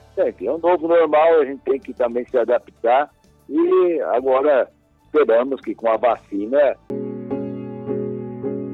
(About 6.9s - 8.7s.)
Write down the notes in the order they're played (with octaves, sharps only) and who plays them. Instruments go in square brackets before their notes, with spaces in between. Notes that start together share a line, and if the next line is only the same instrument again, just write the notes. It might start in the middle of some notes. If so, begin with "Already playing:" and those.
Already playing: [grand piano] B2 G#3 C#4 G#4
B2 G#3 C#4 G#4
B2 G#3 C#4 G#4
B2 G#3 C#4 G#4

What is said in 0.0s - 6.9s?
É, é um novo normal, a gente tem que também se adaptar e agora esperamos que com a vacina